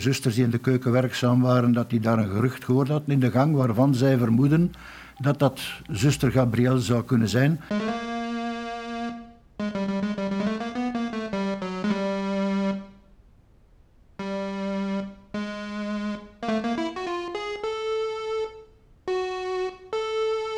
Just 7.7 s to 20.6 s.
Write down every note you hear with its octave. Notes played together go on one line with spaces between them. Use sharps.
G#3
A3
A#3
G#3
G3
G3
G#3
G3
G3
G#3
A3
A#3
B3
A#3
A3
G3
F#3
G#3
G3
G3
G#3
A#3
A3
A#3
E4
F#4
F4
G#4
A4
F#4
A4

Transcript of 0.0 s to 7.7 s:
zusters die in de keuken werkzaam waren, dat die daar een gerucht gehoord hadden in de gang waarvan zij vermoeden dat dat zuster Gabrielle zou kunnen zijn,